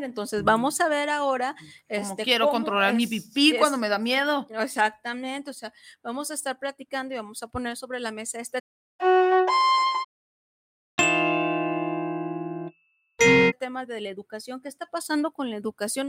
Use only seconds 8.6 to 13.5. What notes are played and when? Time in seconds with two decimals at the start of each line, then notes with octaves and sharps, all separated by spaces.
9.02 F#4
9.49 C6
10.99 E3 D#4 F4 E7 F7
13.21 C#3 F#3 C4 A#4 C7 D#7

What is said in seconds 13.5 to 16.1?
tema de la educación. ¿Qué está pasando con la educación?